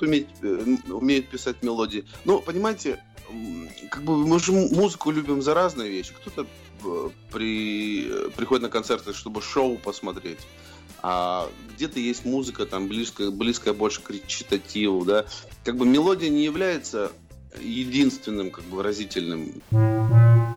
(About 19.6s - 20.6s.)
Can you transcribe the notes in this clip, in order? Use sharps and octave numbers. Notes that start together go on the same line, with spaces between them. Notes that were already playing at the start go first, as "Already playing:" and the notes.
A2
A#2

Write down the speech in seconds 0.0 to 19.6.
уметь, э, умеют писать мелодии. Но, понимаете, как бы мы же музыку любим за разные вещи. Кто-то э, при, э, приходит на концерты, чтобы шоу посмотреть. А где-то есть музыка там близкая, близкая больше к речитативу, да. Как бы мелодия не является единственным как бы выразительным